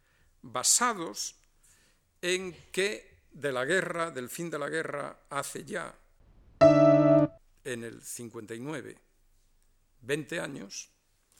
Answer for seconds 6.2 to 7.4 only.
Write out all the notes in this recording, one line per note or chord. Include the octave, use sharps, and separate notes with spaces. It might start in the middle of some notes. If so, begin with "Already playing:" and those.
D3 D4 D#4 E5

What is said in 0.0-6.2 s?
basados en que de la guerra, del fin de la guerra, hace ya